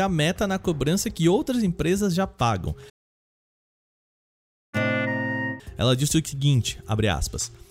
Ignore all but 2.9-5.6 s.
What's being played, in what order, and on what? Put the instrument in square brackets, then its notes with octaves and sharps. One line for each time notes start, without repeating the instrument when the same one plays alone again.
[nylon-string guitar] A2 C3 D#5 [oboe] D4
[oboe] A#5